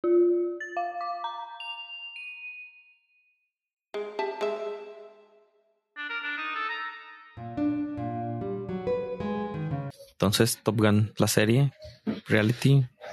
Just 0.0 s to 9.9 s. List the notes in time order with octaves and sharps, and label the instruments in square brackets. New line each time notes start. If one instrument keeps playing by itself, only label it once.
[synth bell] F4
A6
F5
D6
A#5
F7
D#7
[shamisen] G#3
G4 E5 A5
G#3 E5
[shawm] D4
A#4
D4
D#4
A4
A#5
[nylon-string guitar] A#2
D4
A#2
G3
F#3
B4
G#3
D#3
C#3